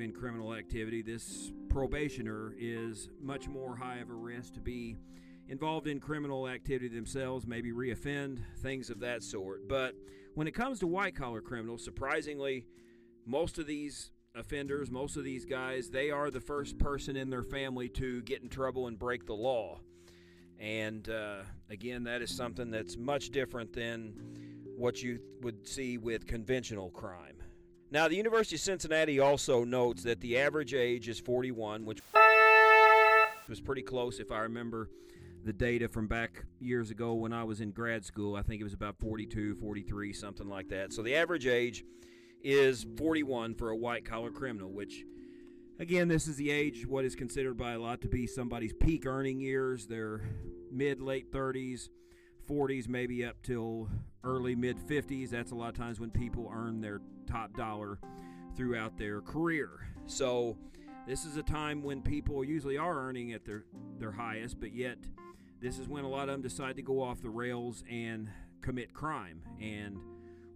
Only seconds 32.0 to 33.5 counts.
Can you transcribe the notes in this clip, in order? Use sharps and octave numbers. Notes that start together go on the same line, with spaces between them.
A4 E5 A5 E6